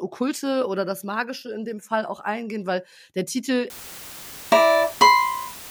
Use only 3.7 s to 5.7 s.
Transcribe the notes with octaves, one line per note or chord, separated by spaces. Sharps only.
E4 D5 A#5
B5 C6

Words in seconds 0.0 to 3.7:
Okkulte oder das Magische in dem Fall auch eingehen, weil der Titel,